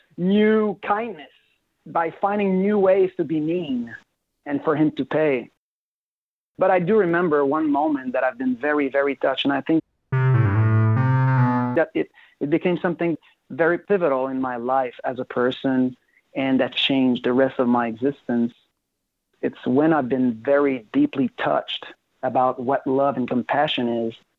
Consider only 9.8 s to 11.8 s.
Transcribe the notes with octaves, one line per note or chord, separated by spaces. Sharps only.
C3
A2
G2
A2
C3
C3
B2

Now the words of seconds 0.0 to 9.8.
new kindness by finding new ways to be mean and for him to pay. But I do remember one moment that I've been very, very touched, and I think